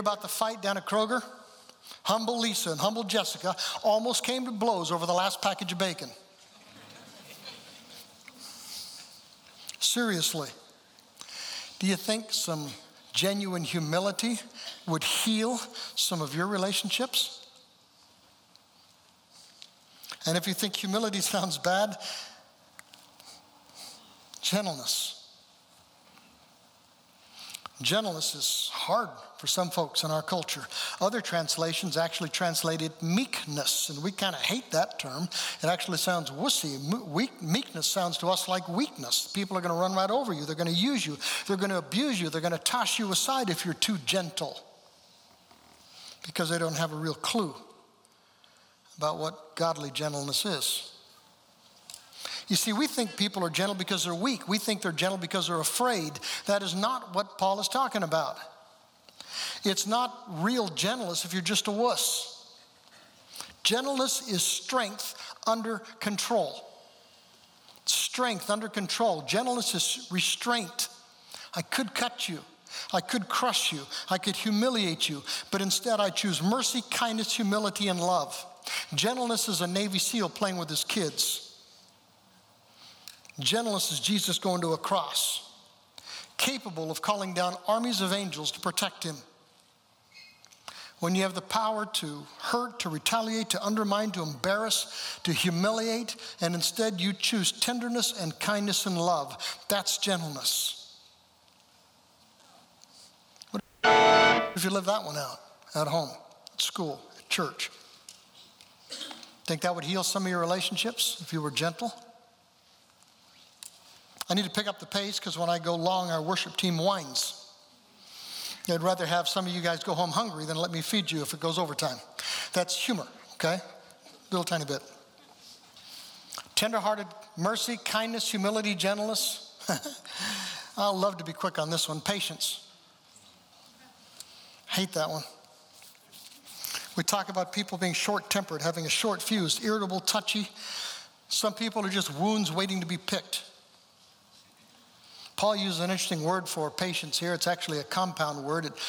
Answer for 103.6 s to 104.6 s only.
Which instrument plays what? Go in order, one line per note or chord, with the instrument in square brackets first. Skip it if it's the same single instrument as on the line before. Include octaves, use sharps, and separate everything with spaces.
[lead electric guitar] A#3 E4 [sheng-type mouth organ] A4 [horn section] D5 E5 [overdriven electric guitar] F#5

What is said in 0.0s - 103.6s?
about the fight down at Kroger? Humble Lisa and humble Jessica almost came to blows over the last package of bacon. Seriously, do you think some genuine humility would heal some of your relationships? And if you think humility sounds bad, gentleness. Gentleness is hard for some folks in our culture. Other translations actually translate it meekness, and we kind of hate that term. It actually sounds wussy. meekness sounds to us like weakness. People are going to run right over you, they're going to use you, they're going to abuse you, they're going to toss you aside if you're too gentle because they don't have a real clue about what godly gentleness is. You see, we think people are gentle because they're weak. We think they're gentle because they're afraid. That is not what Paul is talking about. It's not real gentleness if you're just a wuss. Gentleness is strength under control. Strength under control. Gentleness is restraint. I could cut you. I could crush you. I could humiliate you. But instead, I choose mercy, kindness, humility, and love. Gentleness is a Navy SEAL playing with his kids. Gentleness is Jesus going to a cross, capable of calling down armies of angels to protect him. When you have the power to hurt, to retaliate, to undermine, to embarrass, to humiliate, and instead you choose tenderness and kindness and love, that's gentleness. What